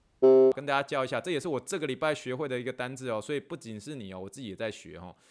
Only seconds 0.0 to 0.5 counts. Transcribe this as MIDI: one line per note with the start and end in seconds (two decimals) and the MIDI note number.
0.22 0.49 48